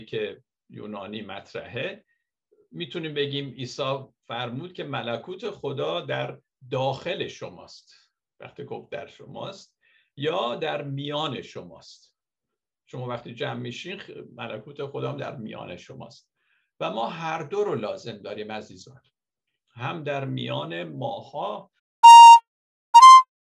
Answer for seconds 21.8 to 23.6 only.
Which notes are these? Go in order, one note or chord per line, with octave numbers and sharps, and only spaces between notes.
A#5
A#5
C6